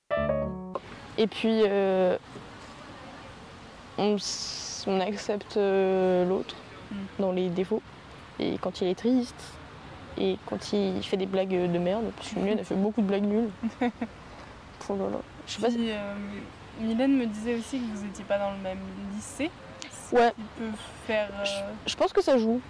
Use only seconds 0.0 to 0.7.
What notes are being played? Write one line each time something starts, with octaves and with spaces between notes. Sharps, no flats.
D5 E5
D2
C#5 D#5
F#3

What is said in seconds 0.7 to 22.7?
Et puis euh, on, accepte euh, l'autre Mm. dans les défauts. Et quand il est triste, et quand il fait des blagues de merde, parce que Mylène a fait beaucoup de blagues nulles. Oh là là. Je sais pas si- euh, Mylène me disait aussi que vous n'étiez pas dans le même lycée. Ce Ouais. qui peut faire. euh, Je pense que ça joue.